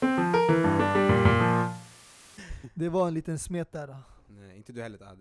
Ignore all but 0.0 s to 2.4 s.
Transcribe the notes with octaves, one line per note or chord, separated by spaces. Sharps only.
C4
F3
A#4
E3
G2
D4
G3
A#2
A#2
F3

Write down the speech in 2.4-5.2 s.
det var en liten smet där. Nej, inte du heller Ade?